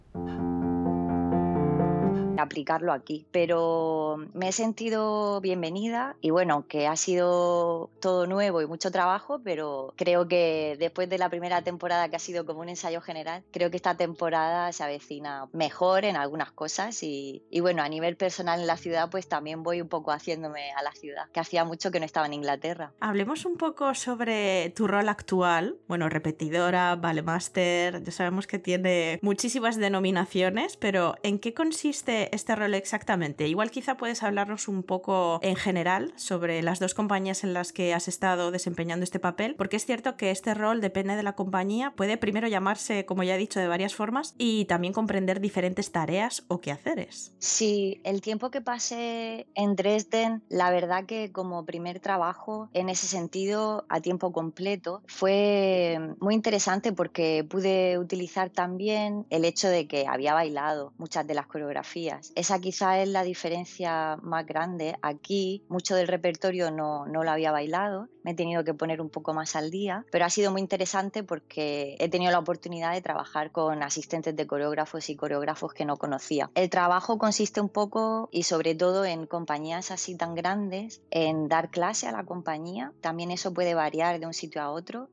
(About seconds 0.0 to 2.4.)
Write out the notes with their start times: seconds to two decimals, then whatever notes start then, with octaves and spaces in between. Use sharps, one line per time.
0.15 F2
0.38 F2
0.62 F2
0.86 F3
1.09 F2
1.32 F3
1.55 D3
1.79 F3
2.02 G3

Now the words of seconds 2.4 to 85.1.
aplicarlo aquí. Pero me he sentido bienvenida y bueno, que ha sido todo nuevo y mucho trabajo, pero creo que después de la primera temporada que ha sido como un ensayo general, creo que esta temporada se avecina mejor en algunas cosas y, y bueno, a nivel personal en la ciudad pues también voy un poco haciéndome a la ciudad, que hacía mucho que no estaba en Inglaterra. Hablemos un poco sobre tu rol actual, bueno, repetidora, vale master, ya sabemos que tiene muchísimas denominaciones, pero ¿en qué consiste este rol exactamente? Igual quizá puedes hablarnos un poco en general sobre las dos compañías en las que has estado desempeñando este papel, porque es cierto que este rol depende de la compañía, puede primero llamarse, como ya he dicho, de varias formas y también comprender diferentes tareas o quehaceres. Sí, el tiempo que pasé en Dresden, la verdad que como primer trabajo en ese sentido a tiempo completo fue muy interesante porque pude utilizar también el hecho de que había bailado muchas de las coreografías. Esa quizá es la diferencia más grande. Aquí mucho del repertorio no, no lo había bailado, me he tenido que poner un poco más al día, pero ha sido muy interesante porque he tenido la oportunidad de trabajar con asistentes de coreógrafos y coreógrafos que no conocía. El trabajo consiste un poco y sobre todo en compañías así tan grandes en dar clase a la compañía. También eso puede variar de un sitio a otro.